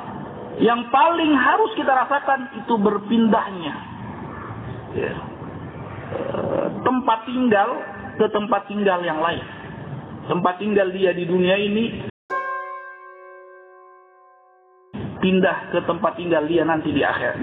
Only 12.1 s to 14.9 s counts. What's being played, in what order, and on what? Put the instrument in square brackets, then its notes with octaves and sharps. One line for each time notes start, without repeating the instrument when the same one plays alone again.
[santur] F#4 C5 C#5